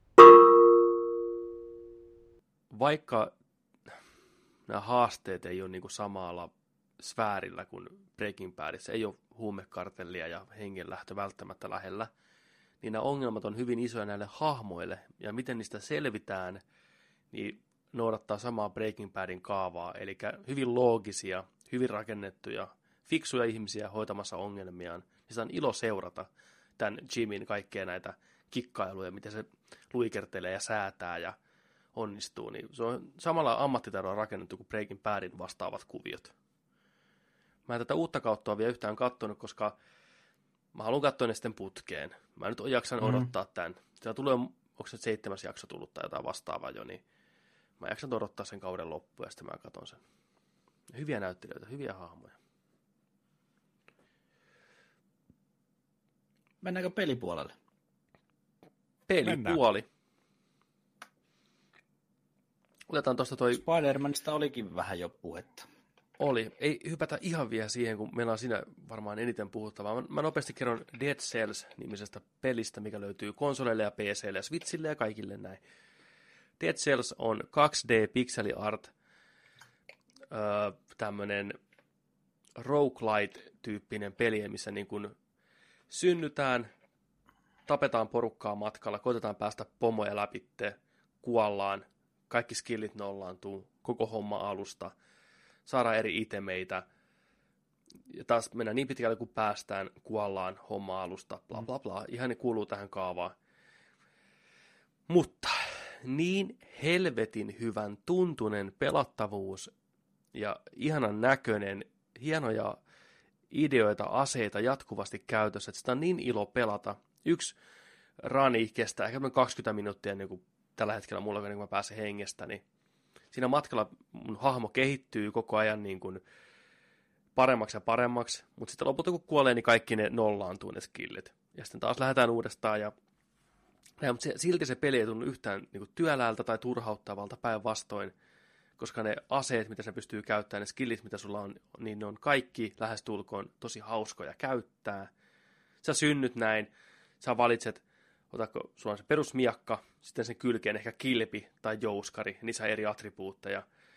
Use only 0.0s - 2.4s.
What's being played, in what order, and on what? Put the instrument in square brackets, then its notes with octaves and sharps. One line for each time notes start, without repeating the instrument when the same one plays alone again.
[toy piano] F4 A#4 C#6 D#6 E6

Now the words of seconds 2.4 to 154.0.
vaikka nämä haasteet ei ole niin kuin samalla sfäärillä kuin Breaking Badissa, ei ole huumekartellia ja hengenlähtö välttämättä lähellä, niin nämä ongelmat on hyvin isoja näille hahmoille, ja miten niistä selvitään, niin noudattaa samaa Breaking Badin kaavaa, eli hyvin loogisia, hyvin rakennettuja, fiksuja ihmisiä hoitamassa ongelmiaan, niin on ilo seurata tämän Jimin kaikkea näitä kikkailuja, miten se luikertelee ja säätää ja onnistuu, niin se on samalla ammattitaidolla rakennettu kuin Breaking Badin vastaavat kuviot. Mä en tätä uutta kautta ole vielä yhtään kattonut, koska mä haluan katsoa ne sitten putkeen. Mä nyt jaksan mm. odottaa tämän. Siellä tulee, onko se seitsemäs jakso tullut tai jotain vastaavaa jo, niin Mä jaksan odottaa sen kauden loppuun ja sitten mä katson sen. Hyviä näyttelijöitä, hyviä hahmoja. Mennäänkö pelipuolelle? Pelipuoli. Otetaan tuosta toi Spider-Manista olikin vähän jo puhetta. Oli. Ei hypätä ihan vielä siihen, kun meillä on siinä varmaan eniten puhuttavaa. Mä, nopeasti kerron Dead Cells-nimisestä pelistä, mikä löytyy konsoleille ja PClle ja Switchille ja kaikille näin. Dead Cells on 2D pixel art, öö, tämmönen roguelite-tyyppinen peli, missä niin kun synnytään, tapetaan porukkaa matkalla, koitetaan päästä pomoja läpitte, kuollaan, kaikki skillit nollaantuu, koko homma alusta– saadaan eri itemeitä, ja taas mennään niin pitkälle kuin päästään, kuollaan homma alusta, bla bla bla. Ihan ne kuuluu tähän kaavaan. Mutta niin helvetin hyvän tuntunen pelattavuus ja ihanan näköinen, hienoja ideoita, aseita jatkuvasti käytössä, että sitä on niin ilo pelata. Yksi rani kestää ehkä 20 minuuttia niin kuin tällä hetkellä mulla, kun mä pääsen hengestäni. Niin siinä matkalla mun hahmo kehittyy koko ajan niin kuin paremmaksi ja paremmaksi, mutta sitten lopulta kun kuolee, niin kaikki ne nollaantuu ne skillit. Ja sitten taas lähdetään uudestaan ja, ja mutta se, silti se peli ei tunnu yhtään niin kuin työläältä tai turhauttavalta päinvastoin, koska ne aseet, mitä se pystyy käyttämään, ne skillit, mitä sulla on, niin ne on kaikki lähestulkoon tosi hauskoja käyttää. Sä synnyt näin, sä valitset otatko, sulla on se perusmiakka, sitten sen kylkeen ehkä kilpi tai jouskari, niissä on eri attribuutteja.